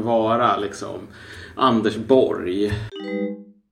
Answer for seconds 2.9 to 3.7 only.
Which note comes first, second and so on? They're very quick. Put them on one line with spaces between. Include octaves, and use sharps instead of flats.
G4 D#4 G3 B4 G#3